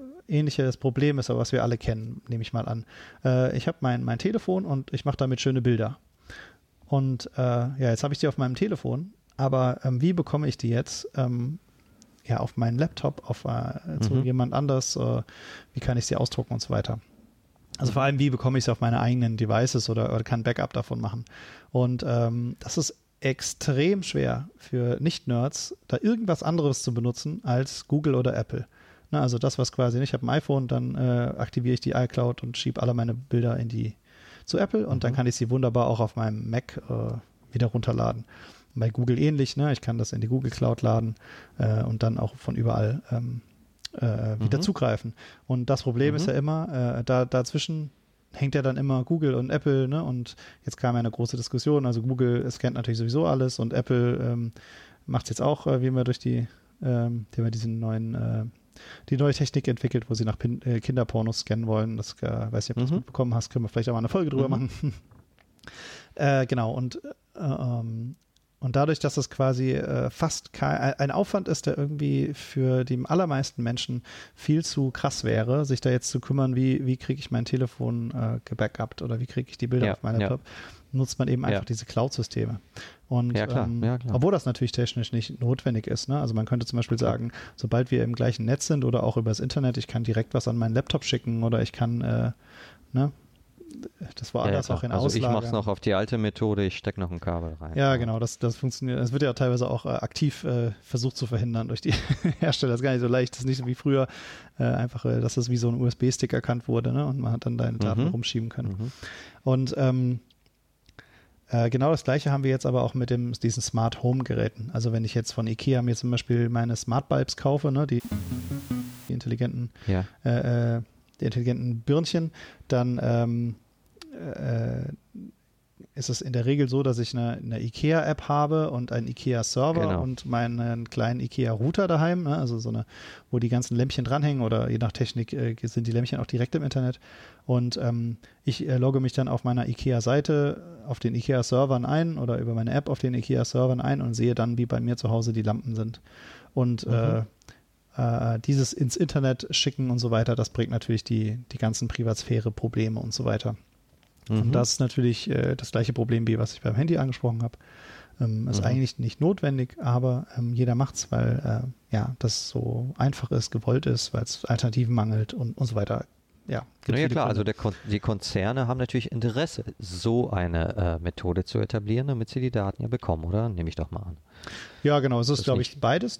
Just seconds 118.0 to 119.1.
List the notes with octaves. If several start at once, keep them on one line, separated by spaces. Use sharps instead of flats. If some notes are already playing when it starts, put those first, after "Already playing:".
A#3
F2 G#2 C#3 G#3
B2 B3
C#3 C#4
B2 B3